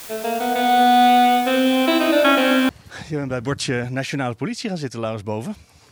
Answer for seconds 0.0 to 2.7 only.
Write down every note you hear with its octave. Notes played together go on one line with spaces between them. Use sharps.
A3
A#3
B3
B3
C4
E4
D#4
D4
C#4
C4